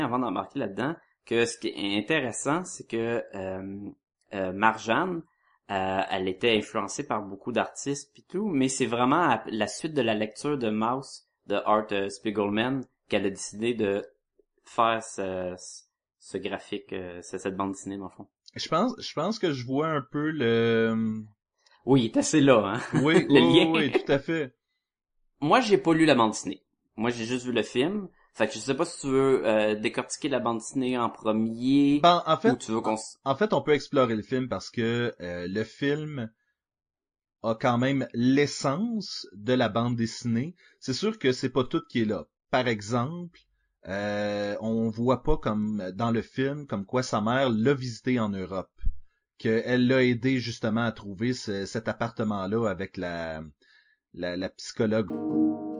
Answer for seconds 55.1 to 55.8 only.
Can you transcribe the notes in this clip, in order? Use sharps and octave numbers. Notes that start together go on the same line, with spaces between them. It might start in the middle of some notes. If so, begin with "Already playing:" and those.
Already playing: G#2 D#3 A#3
G#2 D#3 A#3